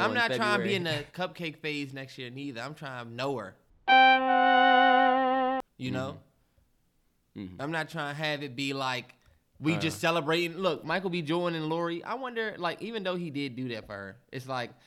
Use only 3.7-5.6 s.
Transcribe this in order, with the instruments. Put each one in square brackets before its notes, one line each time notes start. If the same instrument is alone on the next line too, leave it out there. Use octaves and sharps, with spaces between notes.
[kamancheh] C4 [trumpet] G5
[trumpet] F#5